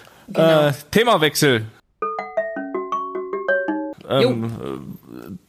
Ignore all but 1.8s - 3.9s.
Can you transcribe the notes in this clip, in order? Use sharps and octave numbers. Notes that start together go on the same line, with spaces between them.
A4
F#5
E5
C#4
F#4
C#6
F#4
G4
C#5
D#4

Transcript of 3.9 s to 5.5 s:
Ähm, äh,